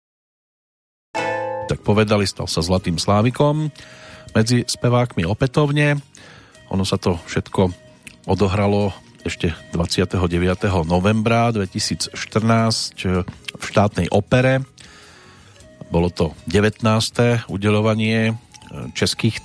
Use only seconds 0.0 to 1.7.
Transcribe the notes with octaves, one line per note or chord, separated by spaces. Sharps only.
A2 A4 B4 C5 G#5 A5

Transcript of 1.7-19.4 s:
tak povedali, stal sa Zlatým Slávikom medzi spevákmi opätovne. Ono sa to všetko odohralo ešte 29. novembra 2014 v štátnej opere. Bolo to 19. udelovanie českých